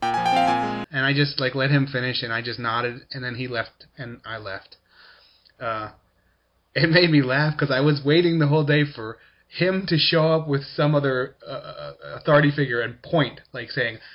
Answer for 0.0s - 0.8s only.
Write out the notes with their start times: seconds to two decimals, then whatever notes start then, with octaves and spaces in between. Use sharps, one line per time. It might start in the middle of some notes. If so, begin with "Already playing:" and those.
0.02 A#2 G5
0.14 G#5
0.17 F3
0.26 G5
0.33 C4 F5
0.47 A#2 G#5
0.63 G#3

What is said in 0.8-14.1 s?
And I just like let him finish, and I just nodded, and then he left, and I left. Uh, it made me laugh because I was waiting the whole day for him to show up with some other uh, authority figure and point, like saying,